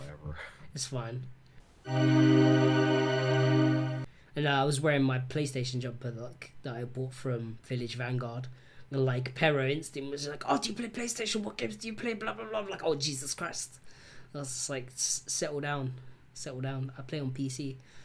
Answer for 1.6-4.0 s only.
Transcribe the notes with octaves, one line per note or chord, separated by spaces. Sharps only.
C3 D#4 G4 F#6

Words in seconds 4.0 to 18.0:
And uh, I was wearing my PlayStation jumper like that I bought from Village Vanguard. Like Pero Instinct was like, "Oh, do you play PlayStation? What games do you play?" Blah blah blah. I'm like, "Oh Jesus Christ!" I was just like, "Settle down, settle down." I play on PC.